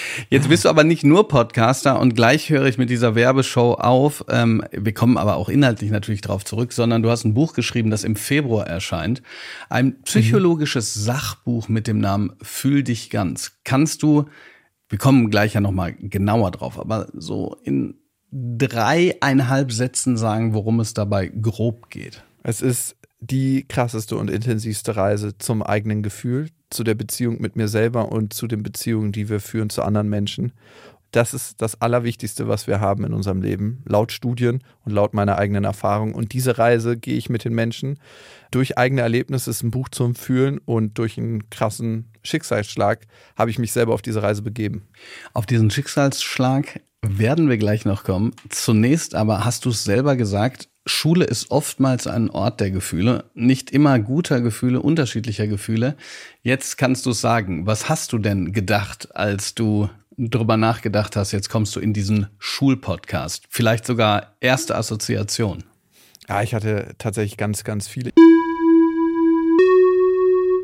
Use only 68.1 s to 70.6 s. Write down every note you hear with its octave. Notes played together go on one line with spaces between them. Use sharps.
E4
F#4